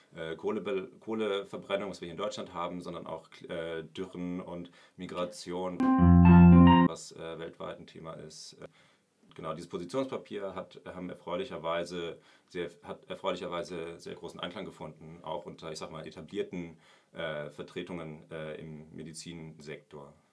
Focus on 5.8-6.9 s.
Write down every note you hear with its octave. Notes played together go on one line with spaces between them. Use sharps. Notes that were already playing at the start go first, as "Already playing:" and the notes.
Already playing: C4
F2
F3 A5
C4
A#5